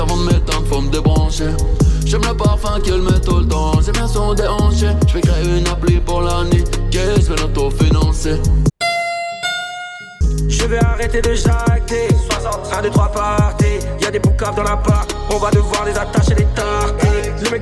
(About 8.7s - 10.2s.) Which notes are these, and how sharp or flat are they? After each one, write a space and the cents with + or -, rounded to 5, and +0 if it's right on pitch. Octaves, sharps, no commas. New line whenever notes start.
F5 -30
F5 +40